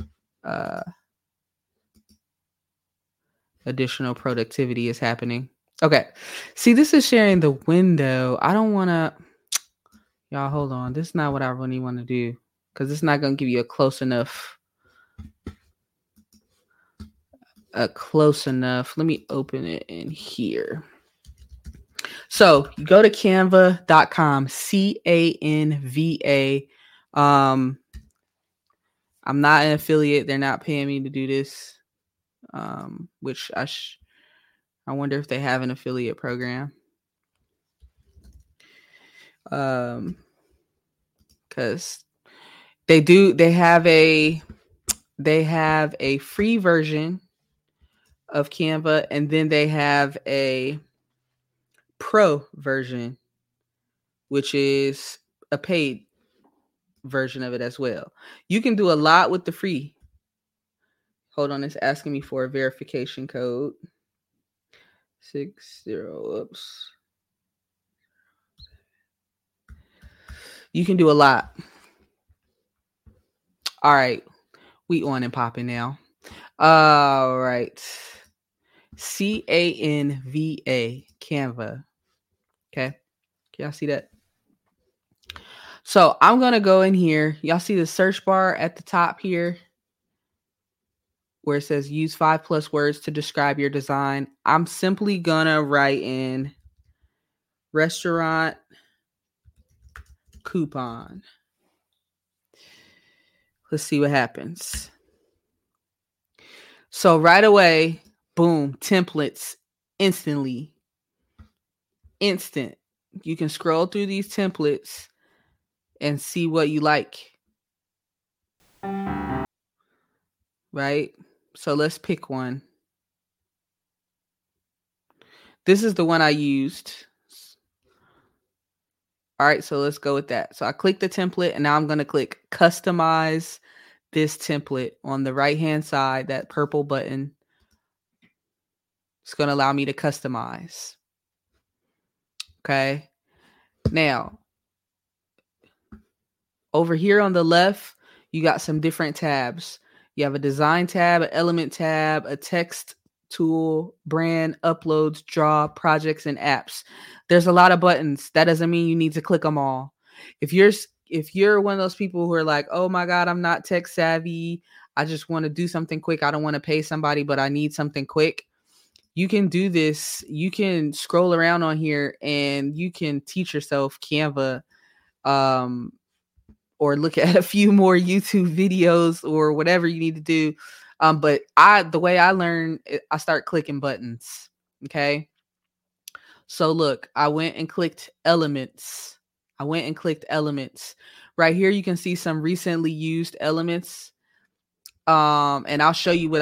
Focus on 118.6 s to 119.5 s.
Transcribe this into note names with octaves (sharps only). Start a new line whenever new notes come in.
G3
D2
C3